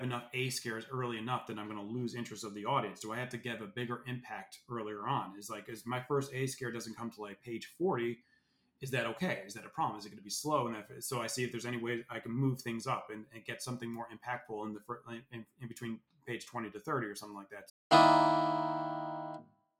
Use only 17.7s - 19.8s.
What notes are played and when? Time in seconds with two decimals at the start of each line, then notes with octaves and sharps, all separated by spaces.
17.91 D#3 A#3 D4 E4 D#6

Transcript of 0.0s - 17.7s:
enough A scares early enough that I'm going to lose interest of the audience? Do I have to give a bigger impact earlier on? Is like, is my first A scare doesn't come to like page 40? Is that okay? Is that a problem? Is it going to be slow? And if, so I see if there's any way I can move things up and, and get something more impactful in the in, in, between page 20 to 30 or something like that.